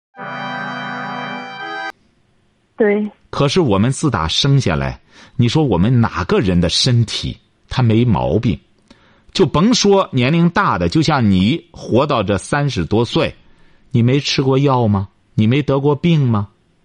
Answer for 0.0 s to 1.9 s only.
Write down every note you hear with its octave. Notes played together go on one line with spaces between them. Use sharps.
C#3 E3 G3 B3 G5
E4 G#4 G5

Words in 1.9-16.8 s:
对。可是我们自打生下来，你说我们哪个人的身体他没毛病？就甭说年龄大的，就像你活到这三十多岁，你没吃过药吗？你没得过病吗？